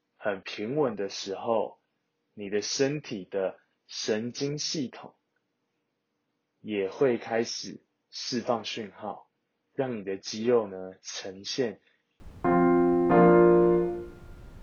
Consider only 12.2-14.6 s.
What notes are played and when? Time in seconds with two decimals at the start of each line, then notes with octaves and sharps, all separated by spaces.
12.44 F3 C4 F4
13.10 F3 A#3 D4 F4